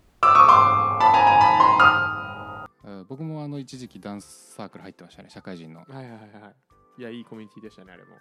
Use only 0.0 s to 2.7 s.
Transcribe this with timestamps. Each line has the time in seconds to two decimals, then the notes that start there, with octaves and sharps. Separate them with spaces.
0.23 D6 E6
0.35 C#6 D#6
0.49 C6 D6
1.00 A5 B5
1.14 G#5 A#5
1.27 G#5 A#5
1.41 A5 B5
1.60 A#5 C6
1.79 D#6 F6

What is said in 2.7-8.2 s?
うん。僕もあの一時期ダンスサークル入ってましたね社会人の。はいはいはいはい。いやいいコミュニティでしたねあれも。